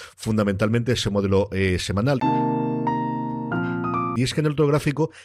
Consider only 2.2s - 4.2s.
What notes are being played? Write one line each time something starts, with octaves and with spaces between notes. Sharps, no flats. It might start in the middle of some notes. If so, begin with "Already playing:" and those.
C3 D#3 A#3 A5
A#5
A#2 F3 C4 F6
D#6
D6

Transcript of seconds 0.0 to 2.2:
fundamentalmente ese modelo eh, semanal.